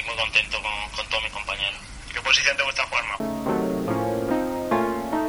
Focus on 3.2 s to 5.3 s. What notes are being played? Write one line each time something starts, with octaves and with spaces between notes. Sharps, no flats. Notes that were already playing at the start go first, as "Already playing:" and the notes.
Already playing: C#3 A3 D#4
C3 D#3 F#3 A3
A2 F3 A#3 C#4
F3 C4 D#4
A#2 A3 C#4 F4
A3 D#4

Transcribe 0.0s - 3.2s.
muy contento con, con todos mis compañeros. ¿Qué posición te gusta jugar más?